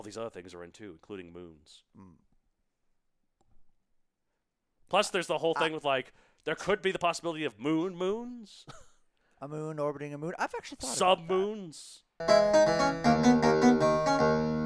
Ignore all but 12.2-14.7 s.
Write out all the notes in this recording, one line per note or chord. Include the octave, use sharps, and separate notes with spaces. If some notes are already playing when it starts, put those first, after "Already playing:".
Already playing: E3
G#3 E4
D#4
E3
C#4
D#2 A#3
B3
D#2 A#3
B3
D#3
C#4
D#2